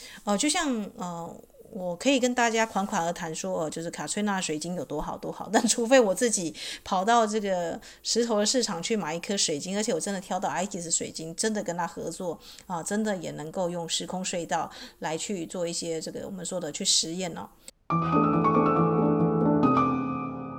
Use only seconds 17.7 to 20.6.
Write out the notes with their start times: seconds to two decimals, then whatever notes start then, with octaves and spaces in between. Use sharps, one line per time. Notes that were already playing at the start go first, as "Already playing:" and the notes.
17.90 E3 D6
18.02 D#6
18.12 A3 D4 D#6
18.24 E6
18.33 E3 D6
18.44 C#6
18.55 A3 D4 D6
18.66 E6
18.76 E3 D6
18.98 A3 D4
19.20 E3
19.41 A3 D4
19.63 C3 D#6
19.77 D6